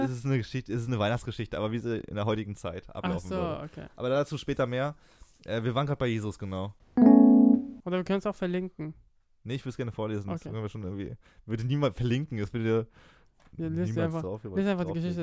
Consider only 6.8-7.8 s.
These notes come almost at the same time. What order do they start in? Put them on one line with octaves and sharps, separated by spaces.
B3 A3 C#4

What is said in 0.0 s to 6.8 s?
Es ist eine Geschichte, es ist eine Weihnachtsgeschichte, aber wie sie in der heutigen Zeit Ach ablaufen so, würde. okay. Aber dazu später mehr. Äh, wir waren gerade bei Jesus, genau.